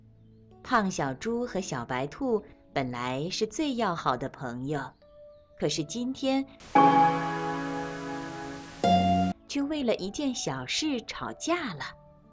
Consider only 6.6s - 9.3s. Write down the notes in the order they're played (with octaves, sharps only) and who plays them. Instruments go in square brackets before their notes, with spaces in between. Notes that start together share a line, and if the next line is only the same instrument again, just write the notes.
[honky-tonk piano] C#3 E3 C#4 [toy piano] G#5 C#6
[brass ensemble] F#2 [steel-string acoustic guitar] F5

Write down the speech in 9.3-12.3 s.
却为了一件小事吵架了。